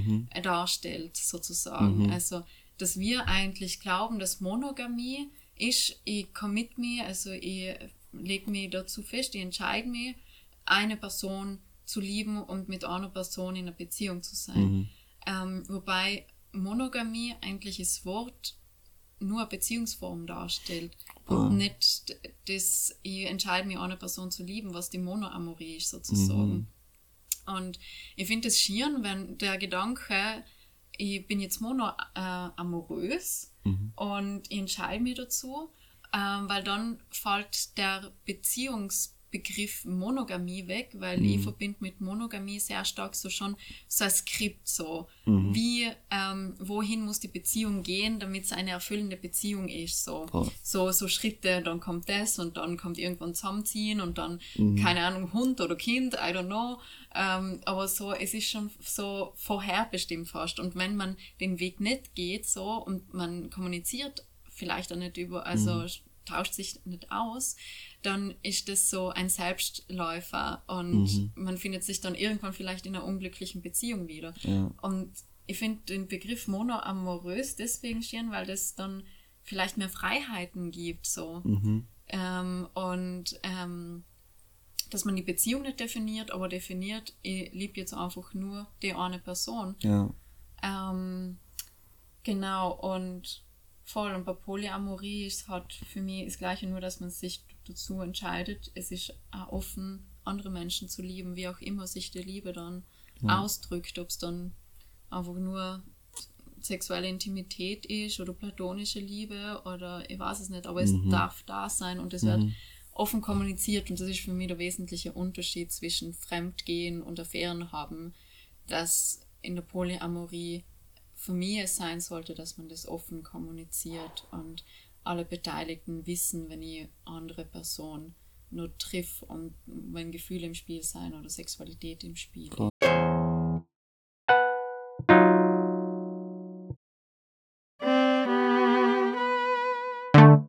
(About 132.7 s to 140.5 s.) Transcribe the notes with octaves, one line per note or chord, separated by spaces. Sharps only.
E2 A#2 C5 C#5
B4 F#5 A5
F#3 D#4 F4
C4 D5
B3 G4
B4
D3 A3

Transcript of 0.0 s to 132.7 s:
äh, darstellt, sozusagen. Mhm. Also, dass wir eigentlich glauben, dass Monogamie ist, ich commit mich, also ich lege mich dazu fest, ich entscheide mich, eine Person zu lieben und mit einer Person in einer Beziehung zu sein. Mhm. Ähm, wobei Monogamie eigentlich das Wort nur eine Beziehungsform darstellt und oh. nicht das, ich entscheide mich, eine Person zu lieben, was die Monoamorie ist sozusagen. Mhm. Und ich finde es schieren, wenn der Gedanke, ich bin jetzt monoamorös äh, mhm. und ich entscheide mich dazu, ähm, weil dann fällt der Beziehungsbegriff Monogamie weg, weil mhm. ich verbinde mit Monogamie sehr stark so schon so ein Skript so, mhm. wie, ähm, wohin muss die Beziehung gehen, damit es eine erfüllende Beziehung ist, so. Oh. so, so Schritte, dann kommt das und dann kommt irgendwann zusammenziehen und dann, mhm. keine Ahnung, Hund oder Kind, I don't know, ähm, aber so, es ist schon so vorherbestimmt fast und wenn man den Weg nicht geht so und man kommuniziert vielleicht auch nicht über, also mhm. Tauscht sich nicht aus, dann ist das so ein Selbstläufer und mhm. man findet sich dann irgendwann vielleicht in einer unglücklichen Beziehung wieder. Ja. Und ich finde den Begriff monoamorös deswegen schön, weil das dann vielleicht mehr Freiheiten gibt, so. Mhm. Ähm, und ähm, dass man die Beziehung nicht definiert, aber definiert, ich liebe jetzt einfach nur die eine Person. Ja. Ähm, genau, und Voll, und bei Polyamorie ist halt für mich das Gleiche, nur dass man sich dazu entscheidet, es ist auch offen, andere Menschen zu lieben, wie auch immer sich die Liebe dann ja. ausdrückt, ob es dann einfach nur sexuelle Intimität ist oder platonische Liebe oder ich weiß es nicht, aber es mhm. darf da sein und es mhm. wird offen kommuniziert und das ist für mich der wesentliche Unterschied zwischen Fremdgehen und Affären haben, dass in der Polyamorie für mich es sein sollte, dass man das offen kommuniziert und alle Beteiligten wissen, wenn ich andere Person nur triff und wenn Gefühle im Spiel sein oder Sexualität im Spiel Klar.